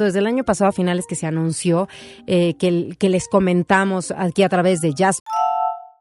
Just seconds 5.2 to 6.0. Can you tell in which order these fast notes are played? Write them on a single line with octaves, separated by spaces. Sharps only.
A5 E6 F5 F#5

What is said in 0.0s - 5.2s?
desde el año pasado a finales que se anunció, eh, que, que les comentamos aquí a través de Jazz